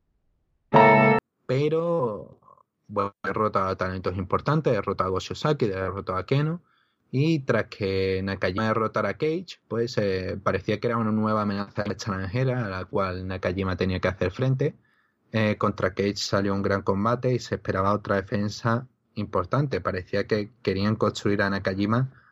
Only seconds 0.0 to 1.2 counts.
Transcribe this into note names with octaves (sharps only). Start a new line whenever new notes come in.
C#2 A2 A#3 A4 A#5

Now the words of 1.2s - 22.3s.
Pero bueno, derrota a talentos importantes, derrota a Goshosaki, derrota a Keno y tras que Nakajima derrotara a Cage, pues eh, parecía que era una nueva amenaza extranjera a la cual Nakajima tenía que hacer frente. Eh, contra Cage salió un gran combate y se esperaba otra defensa importante. Parecía que querían construir a Nakajima